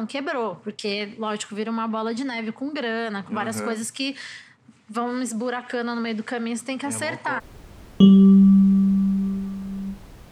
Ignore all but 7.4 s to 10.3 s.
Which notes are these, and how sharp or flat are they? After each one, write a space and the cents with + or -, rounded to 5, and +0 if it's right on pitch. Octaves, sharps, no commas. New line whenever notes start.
G3 -10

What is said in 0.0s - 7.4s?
quebrou. Porque, lógico, vira uma bola de neve com grana, com várias Uhum. coisas que vão esburacando no meio do caminho, você tem que É acertar.